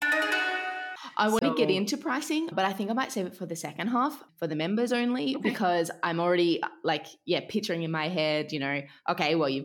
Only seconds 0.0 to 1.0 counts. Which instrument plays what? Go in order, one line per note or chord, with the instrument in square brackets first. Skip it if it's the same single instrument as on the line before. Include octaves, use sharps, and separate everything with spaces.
[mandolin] D4
D#4
G#4
F#4